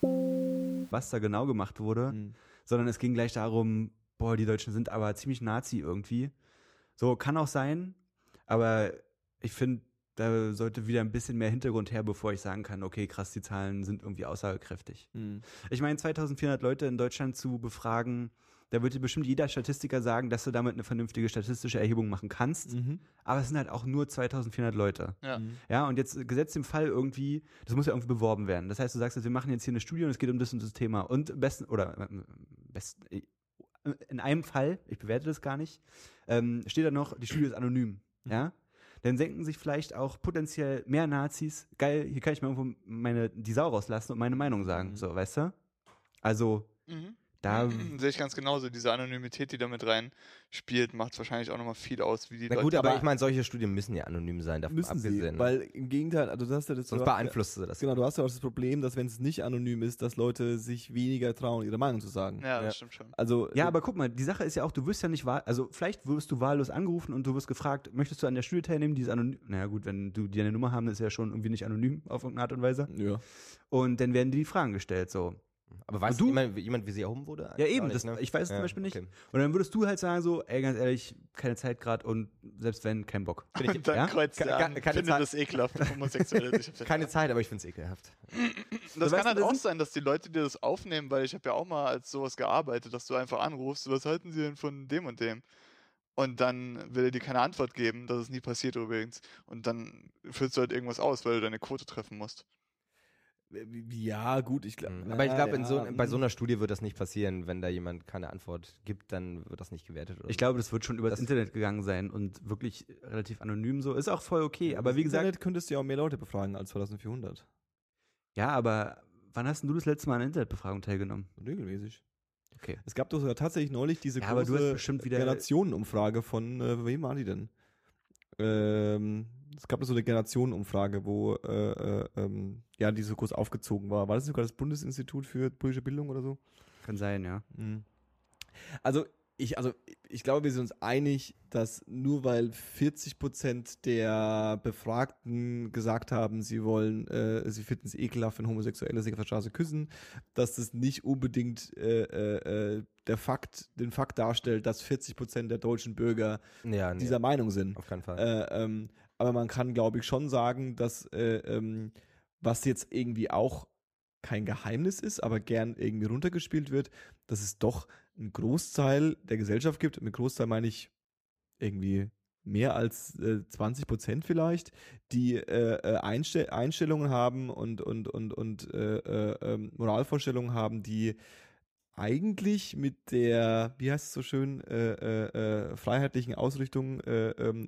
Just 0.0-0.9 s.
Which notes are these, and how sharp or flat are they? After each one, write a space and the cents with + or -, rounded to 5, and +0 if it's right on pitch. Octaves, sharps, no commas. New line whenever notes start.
F#3 -35 C4 +0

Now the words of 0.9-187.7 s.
was da genau gemacht wurde, Mhm. Sondern es ging gleich darum, boah, die Deutschen sind aber ziemlich Nazi irgendwie. So kann auch sein, aber ich finde, da sollte wieder ein bisschen mehr Hintergrund her, bevor ich sagen kann, okay, krass, die Zahlen sind irgendwie aussagekräftig. Mhm. Ich meine, 2400 Leute in Deutschland zu befragen, da wird dir bestimmt jeder Statistiker sagen, dass du damit eine vernünftige statistische Erhebung machen kannst. Mhm. Aber es sind halt auch nur 2400 Leute. Ja. Mhm. Ja, und jetzt gesetzt im Fall irgendwie, das muss ja irgendwie beworben werden. Das heißt, du sagst jetzt, wir machen jetzt hier eine Studie und es geht um das und das Thema. Und besten, oder äh, besten, äh, in einem Fall, ich bewerte das gar nicht, ähm, steht da noch, die Studie ist anonym. Ja? Dann denken sich vielleicht auch potenziell mehr Nazis, geil, hier kann ich mal irgendwo meine, die Sau rauslassen und meine Meinung sagen. Mhm. So, weißt du? Also, Mhm. Da, Sehe ich ganz genauso. Diese Anonymität, die da mit rein spielt, macht wahrscheinlich auch nochmal viel aus, wie die na Leute. gut, aber aber- ich meine, solche Studien müssen ja anonym sein, davon Müssen sie, abgesehen. ne? weil im Gegenteil, also du hast ja das Sonst du- beeinflusst sie das. Genau, du hast ja auch das Problem, dass wenn es nicht anonym ist, dass Leute sich weniger trauen, ihre Meinung zu sagen. ja, das Ja. stimmt schon. Also ja, äh, aber guck mal, die Sache ist ja auch, du wirst ja nicht wahl, also vielleicht wirst du wahllos angerufen und du wirst gefragt, möchtest du an der Studie teilnehmen, die ist anonym. Naja gut, wenn du die eine Nummer haben, ist ja schon irgendwie nicht anonym auf irgendeine Art und Weise. ja. Und dann werden dir die Fragen gestellt, so. Aber weißt du jemand, wie- jemand, wie sie erhoben wurde? Ja, eben, Auch das, nicht, ne? ich weiß es Ja, zum Beispiel nicht. okay. Und dann würdest du halt sagen so, ey, ganz ehrlich, keine Zeit gerade und selbst wenn, kein Bock. Bin ich, Und dann ja? kreuzt er an, ke- keine findet Zeit. das ekelhaft, Homosexuelle Keine Zeit, aber ich find's ekelhaft. Das weißt kann halt auch sein, dass die Leute dir das aufnehmen, weil ich habe ja auch mal als sowas gearbeitet, dass du einfach anrufst, was halten sie denn von dem und dem? Und dann will er dir keine Antwort geben, das ist nie passiert übrigens. Und dann führst du halt irgendwas aus, weil du deine Quote treffen musst. Ja, gut, ich glaube. Aber ich glaube, in so, bei so einer Studie wird das nicht passieren. Wenn da jemand keine Antwort gibt, dann wird das nicht gewertet. Oder Ich glaube, das wird schon über das, Das- Internet gegangen sein und wirklich relativ anonym so. Ist auch voll okay. Aber wie gesagt, Internet könntest du ja auch mehr Leute befragen als 2400. ja, aber wann hast denn du das letzte Mal an einer Internetbefragung teilgenommen? Regelmäßig. Okay. Es gab doch sogar tatsächlich neulich diese Ja, große Generationenumfrage von, äh, wem war die denn? Ähm, es gab so eine Generationenumfrage, wo äh, äh, ähm, ja die so groß aufgezogen war. War das sogar das Bundesinstitut für politische Bildung oder so? Kann sein, ja. Mhm. Also ich, also ich glaube, wir sind uns einig, dass nur weil 40 Prozent der Befragten gesagt haben, sie wollen, äh, sie finden es ekelhaft, wenn Homosexuelle sich auf der Straße küssen, dass das nicht unbedingt äh, äh, äh, der Fakt, den Fakt darstellt, dass 40 Prozent der deutschen Bürger ja, nee, dieser Meinung sind. auf keinen Fall. Äh, ähm, aber man kann, glaube ich, schon sagen, dass äh, ähm, was jetzt irgendwie auch kein Geheimnis ist, aber gern irgendwie runtergespielt wird, dass es doch einen Großteil der Gesellschaft gibt. Mit Großteil meine ich irgendwie mehr als äh, 20 Prozent vielleicht, die äh, äh, Einstell Einstellungen haben und und und und äh, äh, ähm, Moralvorstellungen haben, die eigentlich mit der, wie heißt es so schön, äh, äh, äh, freiheitlichen Ausrichtung äh, ähm,